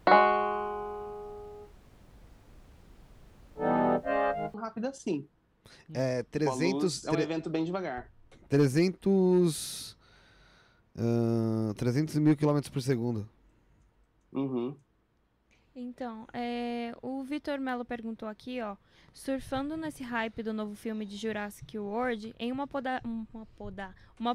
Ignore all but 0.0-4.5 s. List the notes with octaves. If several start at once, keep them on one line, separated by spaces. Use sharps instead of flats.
G#3 F#4
B2 E3 G3 B3 D#4 A4
G#3 C#4 C5 D5 D#5 F5
D#3 G#3 F5